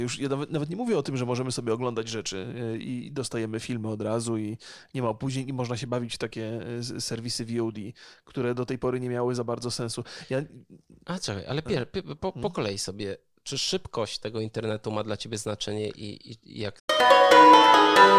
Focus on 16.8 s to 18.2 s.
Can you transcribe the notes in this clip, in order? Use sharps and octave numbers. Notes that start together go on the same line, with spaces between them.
D#5
B3
C#5
D#3 B4
A4
D#3
G#4
G3 B4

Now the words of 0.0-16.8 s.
Już ja nawet, nawet nie mówię o tym, że możemy sobie oglądać rzeczy e, i dostajemy filmy od razu i nie ma opóźnień i można się bawić w takie serwisy VOD, które do tej pory nie miały za bardzo sensu. Ja, A czekaj, ale pier, pi- po, Hmm. po kolei sobie, czy szybkość tego internetu ma dla ciebie znaczenie i, i, i jak